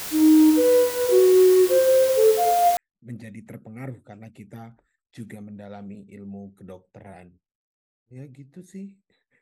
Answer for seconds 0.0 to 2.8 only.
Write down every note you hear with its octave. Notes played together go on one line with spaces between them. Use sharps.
D#4
B4
F#4
C5
A4
F5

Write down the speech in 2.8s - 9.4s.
menjadi terpengaruh karena kita juga mendalami ilmu kedokteran. Ya gitu sih.